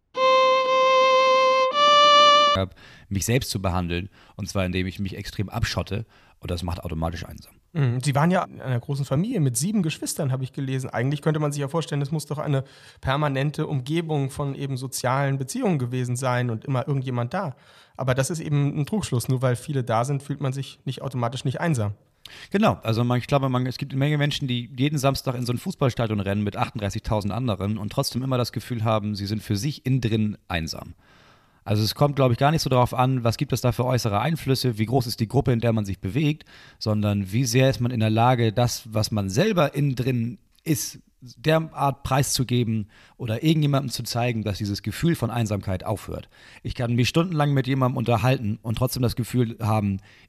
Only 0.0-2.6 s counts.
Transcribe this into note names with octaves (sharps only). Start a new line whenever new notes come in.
C5
C5
D5